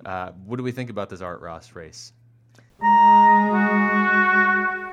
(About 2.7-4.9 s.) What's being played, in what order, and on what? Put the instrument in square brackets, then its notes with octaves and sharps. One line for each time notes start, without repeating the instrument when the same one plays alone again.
[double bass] G#3 [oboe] A#5
[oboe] F#4